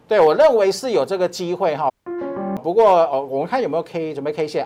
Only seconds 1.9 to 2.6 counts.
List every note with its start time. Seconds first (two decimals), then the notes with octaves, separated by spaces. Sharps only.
2.06 F4
2.21 C#4
2.36 G3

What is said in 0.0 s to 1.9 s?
对，我认为是有这个机会哈。